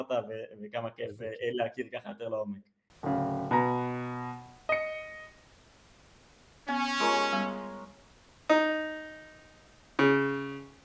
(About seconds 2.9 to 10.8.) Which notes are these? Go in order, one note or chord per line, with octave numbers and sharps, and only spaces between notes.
D1 C#3
B2 B4 A#5
D#5 C#7
B3 C#4
G#3 F4 A#4 C#5
G3 B3
D#4
C#3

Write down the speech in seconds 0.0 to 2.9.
אתה וכמה כיף אה, להכיר ככה יותר לעומק.